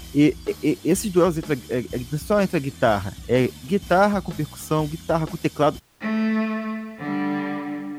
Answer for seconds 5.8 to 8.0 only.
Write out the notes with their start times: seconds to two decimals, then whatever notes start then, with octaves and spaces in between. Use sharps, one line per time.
6.00 A3
6.98 D3 G3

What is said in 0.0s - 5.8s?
E, e- esses duelos entre, é, é, só entre a guitarra, é guitarra com percussão, guitarra com teclado.